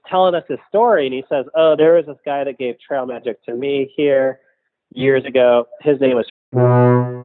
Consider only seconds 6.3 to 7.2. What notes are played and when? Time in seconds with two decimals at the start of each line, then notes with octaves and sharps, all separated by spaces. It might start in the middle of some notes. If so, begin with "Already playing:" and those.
6.55 B2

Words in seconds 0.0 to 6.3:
telling us his story, and he says, "Oh, there was this guy that gave trail magic to me here years ago. His name was